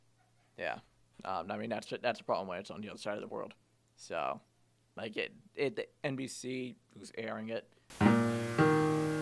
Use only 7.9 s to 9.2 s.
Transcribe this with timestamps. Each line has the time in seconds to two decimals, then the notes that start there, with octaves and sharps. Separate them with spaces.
8.01 G#2
8.05 A#2
8.58 D#3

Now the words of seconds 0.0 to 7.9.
Yeah, um, I mean that's that's a problem when it's on the other side of the world. So, like it, it the NBC who's airing it,